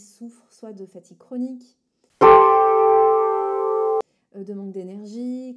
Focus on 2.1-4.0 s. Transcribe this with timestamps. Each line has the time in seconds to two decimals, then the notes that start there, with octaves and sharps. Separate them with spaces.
2.21 G4 A4 C5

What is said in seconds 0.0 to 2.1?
souffrent soit de fatigue chronique,